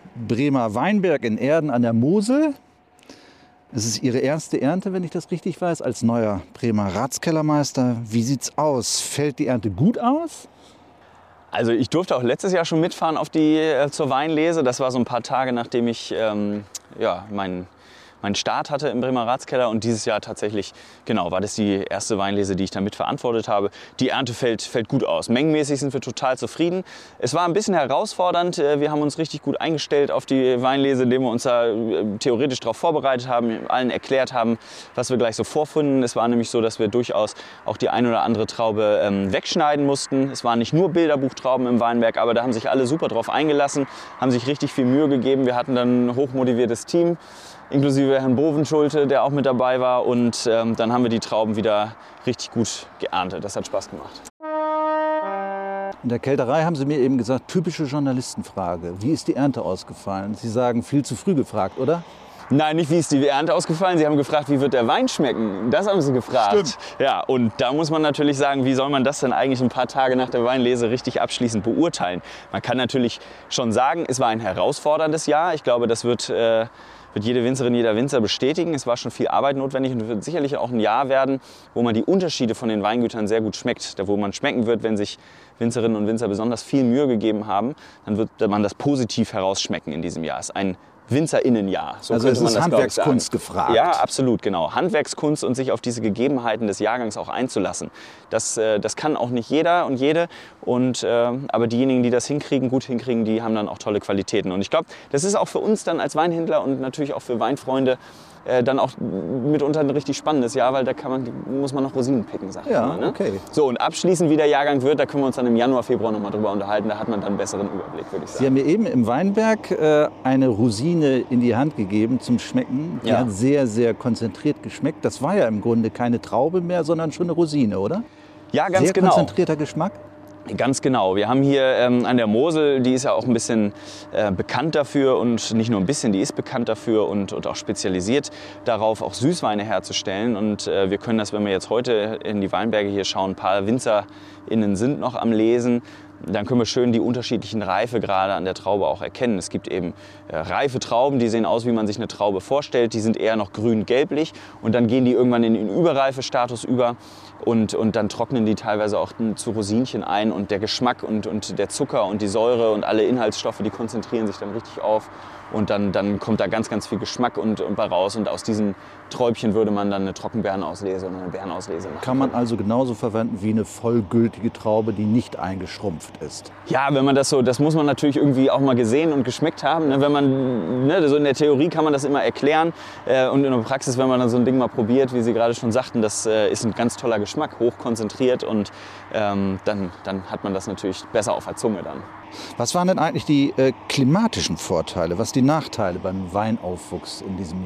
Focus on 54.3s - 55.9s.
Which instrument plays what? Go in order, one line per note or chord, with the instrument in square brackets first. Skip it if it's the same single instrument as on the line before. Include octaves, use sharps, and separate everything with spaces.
[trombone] D#4
G3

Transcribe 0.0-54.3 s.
Bremer Weinberg in Erden an der Mosel. Es ist Ihre erste Ernte, wenn ich das richtig weiß, als neuer Bremer Ratskellermeister. Wie sieht's aus? Fällt die Ernte gut aus? Also ich durfte auch letztes Jahr schon mitfahren auf die, äh, zur Weinlese. Das war so ein paar Tage, nachdem ich ähm, ja, meinen meinen Start hatte im Bremer Ratskeller und dieses Jahr tatsächlich, genau, war das die erste Weinlese, die ich damit verantwortet habe. Die Ernte fällt, fällt gut aus. Mengenmäßig sind wir total zufrieden. Es war ein bisschen herausfordernd. Äh, Wir haben uns richtig gut eingestellt auf die Weinlese, indem wir uns da äh, theoretisch darauf vorbereitet haben, allen erklärt haben, was wir gleich so vorfinden. Es war nämlich so, dass wir durchaus auch die ein oder andere Traube ähm, wegschneiden mussten. Es waren nicht nur Bilderbuchtrauben im Weinberg, aber da haben sich alle super drauf eingelassen, haben sich richtig viel Mühe gegeben. Wir hatten dann ein hochmotiviertes Team inklusive Herrn Bovenschulte, der auch mit dabei war. Und ähm, dann haben wir die Trauben wieder richtig gut geerntet. Das hat Spaß gemacht.